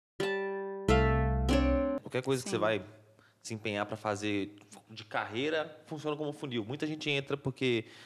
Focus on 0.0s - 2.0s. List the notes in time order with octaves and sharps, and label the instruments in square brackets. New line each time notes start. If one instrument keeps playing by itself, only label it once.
[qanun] G3 A5
[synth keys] C2 [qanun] A3 E5 F5
[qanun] C4 D4 C#5